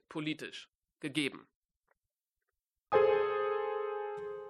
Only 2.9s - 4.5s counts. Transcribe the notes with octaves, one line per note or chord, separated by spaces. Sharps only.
G#4 A4 C5 G#5 D#6